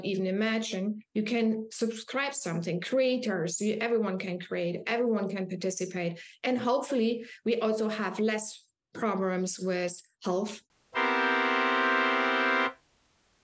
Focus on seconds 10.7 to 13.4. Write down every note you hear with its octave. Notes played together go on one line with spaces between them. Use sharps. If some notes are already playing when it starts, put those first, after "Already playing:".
B3 C4 E4 G4 A#4 C5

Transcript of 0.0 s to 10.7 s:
even imagine. You can subscribe something creators everyone can create everyone can participate and hopefully we also have less problems with health.